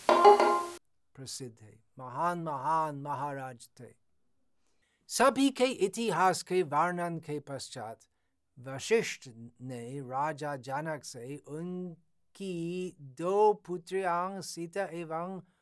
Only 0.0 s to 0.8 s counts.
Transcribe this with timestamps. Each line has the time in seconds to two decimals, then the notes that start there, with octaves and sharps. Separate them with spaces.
0.09 F4
0.24 G#4
0.40 F4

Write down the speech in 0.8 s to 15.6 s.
प्रसिद्ध है। महान महान महाराज थे। सभी के इतिहास के वर्णन के पश्चात वशिष्ठ ने राजा जनक से उनकी दो पुत्रियाँ सीता एवं